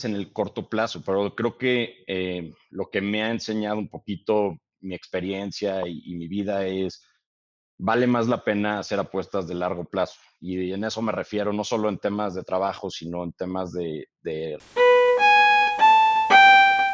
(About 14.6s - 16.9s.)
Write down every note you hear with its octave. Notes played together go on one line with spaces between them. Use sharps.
B4
G#5
A5
G5